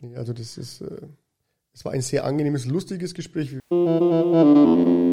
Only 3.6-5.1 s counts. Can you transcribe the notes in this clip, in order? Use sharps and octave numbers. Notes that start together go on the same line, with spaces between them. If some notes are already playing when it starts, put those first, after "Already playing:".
F3
E3
F3
E3
F3
E3
D3
D3
E2
F2
F2